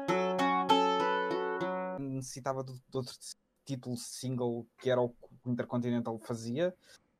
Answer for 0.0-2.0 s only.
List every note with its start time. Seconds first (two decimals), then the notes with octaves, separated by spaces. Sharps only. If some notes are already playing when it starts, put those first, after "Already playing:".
Already playing: C#4
0.08 F#3 A4
0.39 C#4 F#4
0.69 C#4 A4
1.00 B4
1.31 F#4
1.61 F#3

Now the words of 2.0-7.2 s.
necessitava de, de outro título single que era o que o Intercontinental fazia